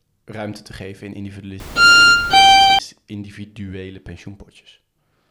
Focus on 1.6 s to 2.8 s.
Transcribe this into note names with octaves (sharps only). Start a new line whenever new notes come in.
F6
G5